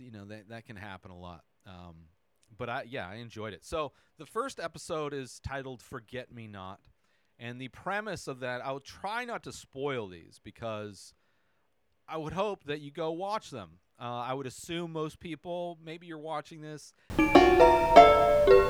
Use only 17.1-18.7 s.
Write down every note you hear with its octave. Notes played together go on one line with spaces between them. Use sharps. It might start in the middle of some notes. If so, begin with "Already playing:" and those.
D#4 D7
F4 F#4
B4 E5 A#5
A4 D5 F5
G4 B4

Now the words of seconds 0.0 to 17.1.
You know that that can happen a lot. Um, but I yeah I enjoyed it. So the first episode is titled "Forget Me Not." And the premise of that, I'll try not to spoil these because I would hope that you go watch them. Uh, I would assume most people, maybe you're watching this